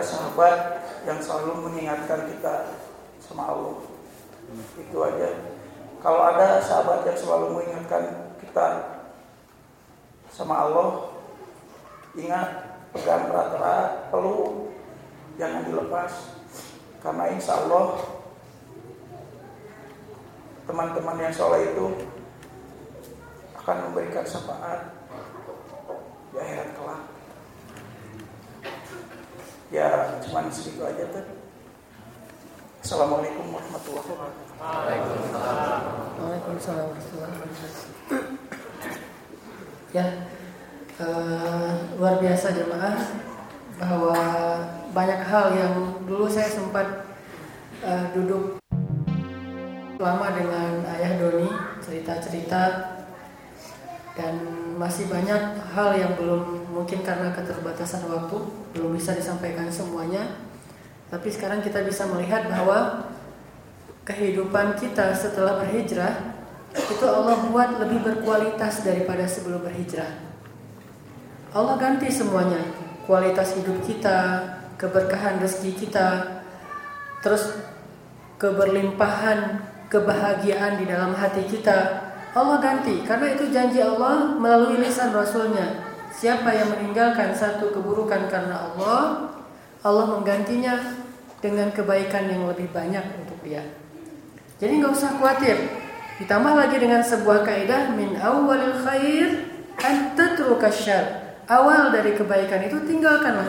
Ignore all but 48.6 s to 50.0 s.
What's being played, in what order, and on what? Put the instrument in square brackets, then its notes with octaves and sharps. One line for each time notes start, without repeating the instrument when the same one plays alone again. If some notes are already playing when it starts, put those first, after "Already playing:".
[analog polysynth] F#2 [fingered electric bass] C#3 F3
[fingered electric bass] C3 D#3
[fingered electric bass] D#3 F#3 [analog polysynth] C4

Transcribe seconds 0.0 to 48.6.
sahabat yang selalu mengingatkan kita sama Allah itu aja. Kalau ada sahabat yang selalu mengingatkan kita sama Allah ingat pegang erat-erat peluk jangan dilepas. Karena insya Allah teman-teman yang soleh itu akan memberikan syafaat di akhirat kelak. Ya cuman segitu aja tuh Assalamualaikum warahmatullahi wabarakatuh. Waalaikumsalam warahmatullahi wabarakatuh. Ya, uh, luar biasa jemaah bahwa banyak hal yang dulu saya sempat uh, duduk